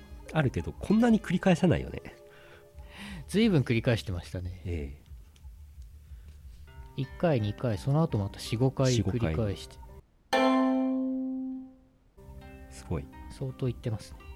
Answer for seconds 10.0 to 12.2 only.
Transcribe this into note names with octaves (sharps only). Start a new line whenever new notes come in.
A3 C4 C6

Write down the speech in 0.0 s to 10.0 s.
あるけどこんなに繰り返さないよね。随分繰り返してましたね。え 1回2回その後また45回4 5繰回り返して。